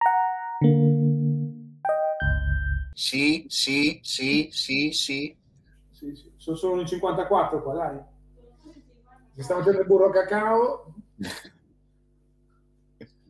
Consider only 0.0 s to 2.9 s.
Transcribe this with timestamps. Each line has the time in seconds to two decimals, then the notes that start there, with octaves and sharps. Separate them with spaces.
0.01 F#5 A#5
0.61 D3 A#3
1.85 D#5 G5
2.20 G1 C#2 G6